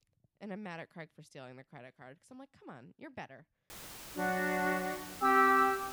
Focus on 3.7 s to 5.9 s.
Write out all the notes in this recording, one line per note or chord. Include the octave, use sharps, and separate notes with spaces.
F#3 D4 F#4
C4 G4 E6